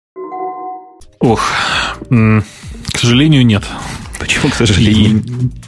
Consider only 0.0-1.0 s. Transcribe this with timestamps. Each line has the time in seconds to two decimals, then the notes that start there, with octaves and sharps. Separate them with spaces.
0.16 F#4
0.24 E4
0.32 F#5
0.39 F#4
0.47 E4